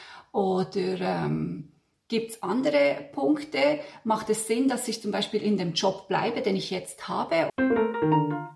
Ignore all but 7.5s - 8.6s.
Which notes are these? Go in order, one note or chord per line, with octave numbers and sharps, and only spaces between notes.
C4 C5
A#3
A3 A#4
A#4
D#3
D3 A#5
F4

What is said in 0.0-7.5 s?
Oder ähm, Gibt es andere Punkte? Macht es Sinn, dass ich zum Beispiel in dem Job bleibe, den ich jetzt habe?